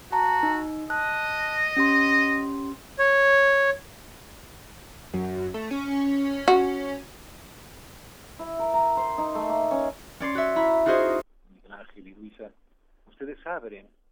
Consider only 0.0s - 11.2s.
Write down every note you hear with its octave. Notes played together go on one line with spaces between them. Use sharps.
F#4 A5 A#5
D#4
D#5 A5 F#6
C#4 G4 C6
C#5
F#2
A3
C#4
F#4
E4
A#4
A#5
C5
D#4
A3
A#3
C#4
C#4 D5 C6 C7
F#4 E5
E4 A#5 B5
D#4 F4 F#4 G#4 C5 D#5